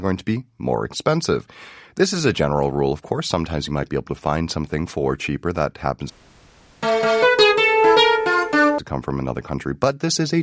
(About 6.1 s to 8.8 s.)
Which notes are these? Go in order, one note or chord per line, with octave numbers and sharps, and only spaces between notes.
A3
A3
B4
G#4
A4
E4
A#4
F4
D4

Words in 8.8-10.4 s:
to come from another country, but this is a